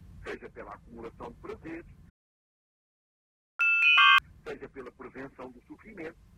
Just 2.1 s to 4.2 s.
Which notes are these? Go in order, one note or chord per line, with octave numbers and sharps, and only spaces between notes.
F6 E7
D#7 F#7
C#6 D6 F6 G6 C7 G7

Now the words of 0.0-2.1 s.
seja pela acumulação de prazeres,